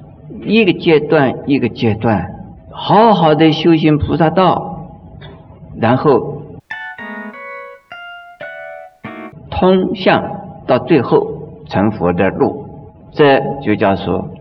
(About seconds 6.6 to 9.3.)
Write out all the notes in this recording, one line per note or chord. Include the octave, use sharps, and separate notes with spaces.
F#5 A5
G#3 A3 B3 A#5
B4 C#5
F5
D5 E5 F#5 F#6
A3 A#3 D#4 E4 F#4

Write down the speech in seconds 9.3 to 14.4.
通向到最后成佛的路，这就叫做。